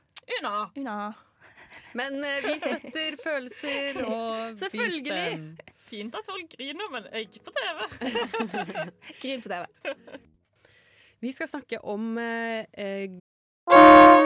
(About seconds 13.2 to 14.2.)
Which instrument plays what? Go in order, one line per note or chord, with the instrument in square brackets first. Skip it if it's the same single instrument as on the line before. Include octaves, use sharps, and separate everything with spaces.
[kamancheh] D#4 C#5 [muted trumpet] F4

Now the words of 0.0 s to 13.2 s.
Una. Una. Men eh, vi støtter følelser og Selvfølgelig. Fint at folk griner, men ikke på TV. Grin på TV. Vi skal snakke om eh, eh,